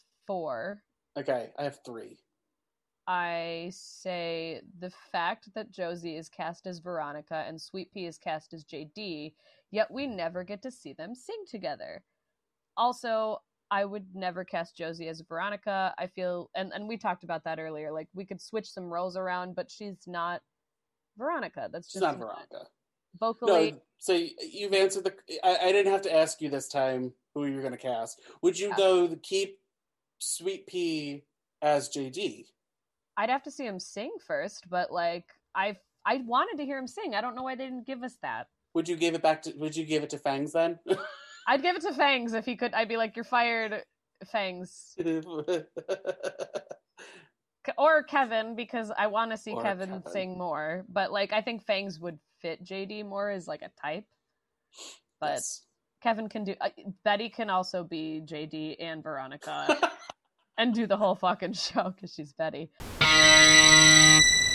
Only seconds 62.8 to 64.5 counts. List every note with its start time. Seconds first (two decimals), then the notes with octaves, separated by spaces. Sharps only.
63.01 D#3 D#4 B6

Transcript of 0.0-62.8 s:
four. Okay, I have three. I say the fact that Josie is cast as Veronica and Sweet Pea is cast as JD, yet we never get to see them sing together. Also, I would never cast Josie as Veronica. I feel, and, and we talked about that earlier. Like, we could switch some roles around, but she's not Veronica. That's She's just not Veronica. vocally. No, so you've answered the. I, I didn't have to ask you this time who you're going to cast. Would you Yeah. though keep Sweet Pea as JD? I'd have to see him sing first, but like, I I wanted to hear him sing. I don't know why they didn't give us that. Would you give it back to? Would you give it to Fangs then? I'd give it to Fangs if he could. I'd be like, "You're fired, Fangs," or Kevin because I want to see Kevin, Kevin. sing more. But like, I think Fangs would fit JD more as like a type. But Yes. Kevin can do. Uh, Betty can also be JD and Veronica and do the whole fucking show because she's Betty.